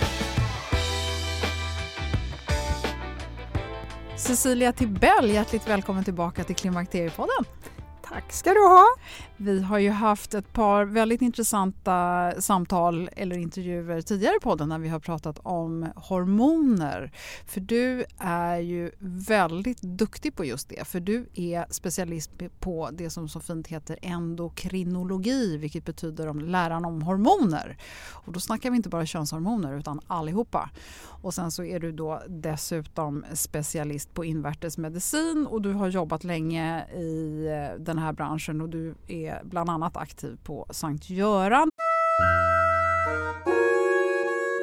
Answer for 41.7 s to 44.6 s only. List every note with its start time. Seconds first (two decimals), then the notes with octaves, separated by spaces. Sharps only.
41.79 E5
42.19 F2 F6 G6
43.06 D#4 A#4
43.46 F4 F#4 A#4 C#5 G#5
44.26 C#5